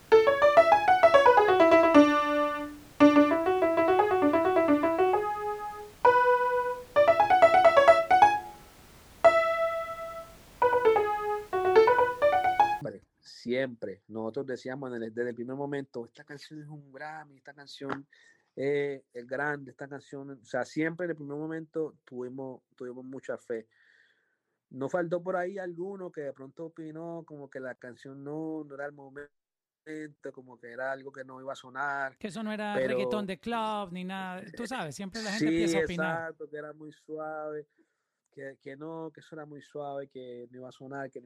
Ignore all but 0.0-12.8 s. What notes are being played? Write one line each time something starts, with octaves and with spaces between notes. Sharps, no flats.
A4
C#5
D5
E5
G#5
F#5
E5
C#5
B4
G#4
F#4
E4
E4
E4
D4
D4
D4
E4
F#4
E4
E4
F#4
G#4
F#4
D4
E4
F#4
E4
D4
E4
F#4
G#4
B4
D5
E5
G#5
F#5
E5
F#5
E5
C#5
E5
F#5
G#5
E5
B4
B4
A4
G#4
F#4
F#4
A4
B4
B4
D5
F#5
F#5
G#5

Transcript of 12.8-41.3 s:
Siempre, siempre. Nosotros decíamos desde el primer momento, esta canción es un Grammy, esta canción eh, es grande esta canción. O sea, siempre en el primer momento tuvimos, tuvimos mucha fe. No faltó por ahí alguno que de pronto opinó como que la canción no, no era el momento, como que era algo que no iba a sonar. Que eso no era reggaetón de club ni nada. Tú sabes, siempre la gente empieza a opinar. Exacto, que era muy suave. Que, que, no, que eso era muy suave, que no iba a sonar, que no